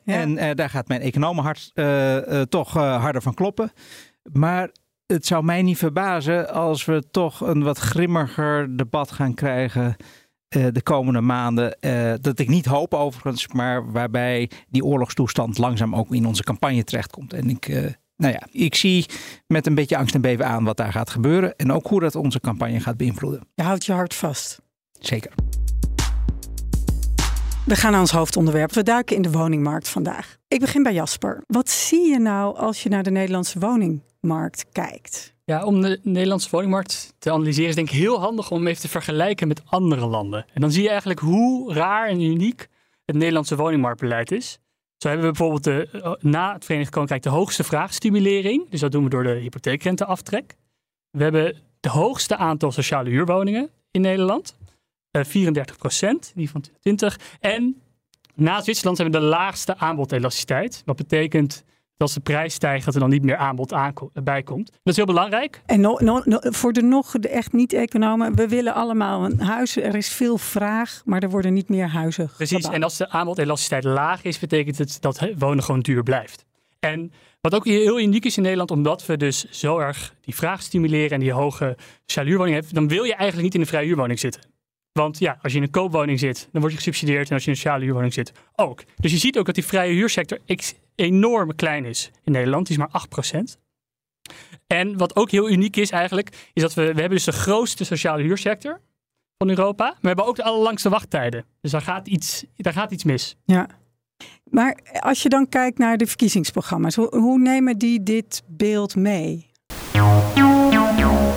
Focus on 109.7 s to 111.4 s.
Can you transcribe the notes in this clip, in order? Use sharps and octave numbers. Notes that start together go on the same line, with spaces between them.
G#2
C#4
A3
C#2